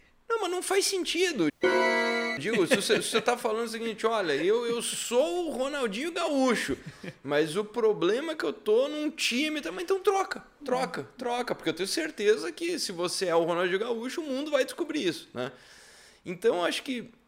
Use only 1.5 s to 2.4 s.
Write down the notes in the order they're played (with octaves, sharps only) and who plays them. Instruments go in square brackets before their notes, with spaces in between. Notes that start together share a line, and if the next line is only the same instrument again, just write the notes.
[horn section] A#3 [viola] E4 B5 [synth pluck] F#4 C5 [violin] B6 C#7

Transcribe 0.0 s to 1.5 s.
não, mas não faz sentido.